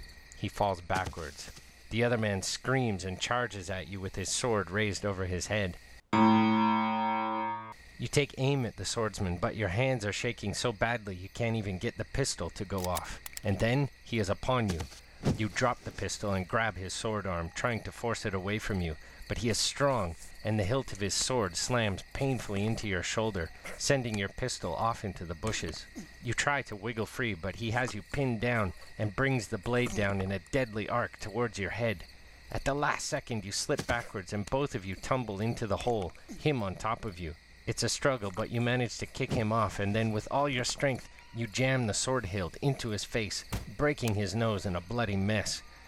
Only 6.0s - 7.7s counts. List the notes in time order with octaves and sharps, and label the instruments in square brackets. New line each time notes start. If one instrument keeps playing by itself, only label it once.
[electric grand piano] A2 [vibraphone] A#5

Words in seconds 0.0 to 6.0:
He falls backwards. The other man screams and charges at you with his sword raised over his head.